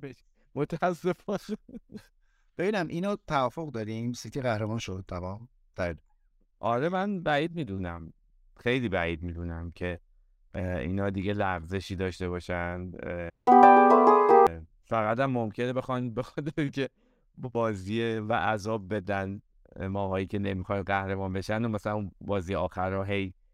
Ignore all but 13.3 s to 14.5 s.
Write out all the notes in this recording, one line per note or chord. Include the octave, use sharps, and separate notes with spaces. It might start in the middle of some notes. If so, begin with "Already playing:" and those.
B3 G4
D5 G5 A5
G#4
A3 B4 C5
G#4 D#6
A#3 G4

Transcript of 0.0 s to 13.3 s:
متاسفانه. ببینم اینو توافق داریم سیتی قهرمان شد تمام؟ در آره من بعید می‌دونم. خیلی بعید می‌دونم که اینا دیگه لغزشی داشته باشن